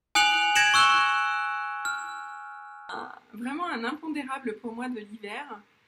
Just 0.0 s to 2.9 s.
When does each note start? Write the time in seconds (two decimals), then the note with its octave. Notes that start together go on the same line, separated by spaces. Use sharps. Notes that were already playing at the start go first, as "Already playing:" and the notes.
0.15 G#5 D#6 F#6 C#7 F7 F#7
0.55 G#6 A#6 C#7 D7 E7 F#7
0.74 C#6 E6 F#6 G7
1.85 F6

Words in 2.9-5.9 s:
vraiment un impondérable pour moi de l'hiver.